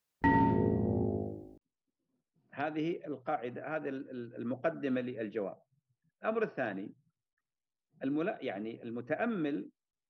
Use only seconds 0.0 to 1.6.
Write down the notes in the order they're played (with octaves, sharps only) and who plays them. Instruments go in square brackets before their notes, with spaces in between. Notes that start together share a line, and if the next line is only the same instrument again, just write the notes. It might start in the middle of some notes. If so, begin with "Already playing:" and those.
[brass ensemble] G#1 [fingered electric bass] F2 A#2 [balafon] C#4